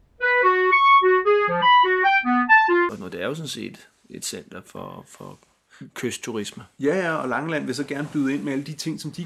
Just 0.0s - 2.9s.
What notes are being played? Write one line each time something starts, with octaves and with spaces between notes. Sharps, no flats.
B4
F#4
C#6
F#4
G#4
F3
B5
F#4
G5
B3
A5
F4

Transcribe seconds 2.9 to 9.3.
Og noget. det er jo sådan set et center for, for kystturisme. Ja, ja, og Langeland vil så gerne byde ind med alle de ting, som de